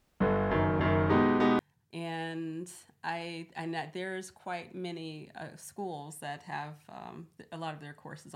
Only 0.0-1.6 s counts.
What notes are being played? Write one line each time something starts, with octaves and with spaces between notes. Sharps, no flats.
G1 G2 D3
F#1 F#2 D#3
F#1 F#2 D#3
B2 G#3 B3 D#4 G4
B2 G#3 B3 D#4 G4